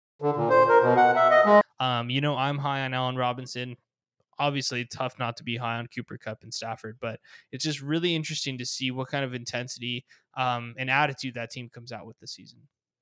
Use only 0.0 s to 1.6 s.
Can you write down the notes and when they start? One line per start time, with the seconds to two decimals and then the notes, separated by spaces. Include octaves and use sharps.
0.22 D3
0.36 A#2
0.49 C5
0.69 A#4
0.82 B2
0.97 F#5
1.16 E5
1.30 D#5
1.45 G#3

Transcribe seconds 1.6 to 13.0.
Um, you know, I'm high on Allen Robinson obviously tough not to be high on Cooper Kupp and Stafford, but it's just really interesting to see what kind of intensity um, and attitude that team comes out with this season.